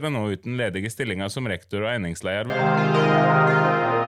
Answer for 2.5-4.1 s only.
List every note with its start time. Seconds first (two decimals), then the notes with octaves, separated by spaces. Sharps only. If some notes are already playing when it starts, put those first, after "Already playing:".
Already playing: C3 G#3 C5 F5
2.59 D#3
2.77 F4
2.94 G#3 A#4 D#5
3.12 C3
3.30 D#3
3.47 F4
3.65 C4
3.83 A#2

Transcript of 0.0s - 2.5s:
det nå ut den ledige stillinga som rektor og einingsleder